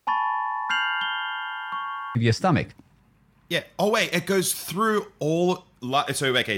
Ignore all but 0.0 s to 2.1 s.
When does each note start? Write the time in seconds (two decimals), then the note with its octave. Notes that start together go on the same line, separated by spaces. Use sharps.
0.07 G#5 A5 B5 C#6 A6
0.69 F6 G6 C7 F7 F#7
1.01 G7
1.72 C#6